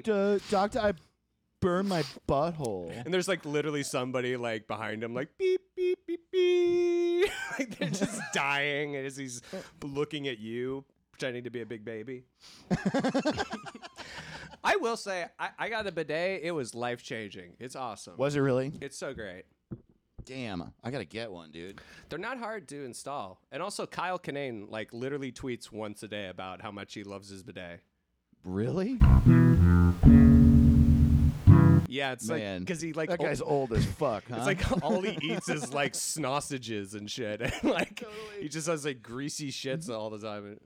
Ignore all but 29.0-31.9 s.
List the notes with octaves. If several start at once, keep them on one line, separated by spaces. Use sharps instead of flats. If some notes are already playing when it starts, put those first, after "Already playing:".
D1 G1 C2
B2 E3
F2
E1 D2 C#3 A#3
G2 C#3 E3